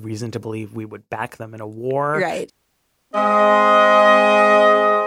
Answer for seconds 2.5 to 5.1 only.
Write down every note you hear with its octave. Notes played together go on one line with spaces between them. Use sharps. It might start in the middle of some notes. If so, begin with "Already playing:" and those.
G#3 C4 G#4 D#5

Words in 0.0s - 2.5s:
reason to believe we would back them in a war, Right.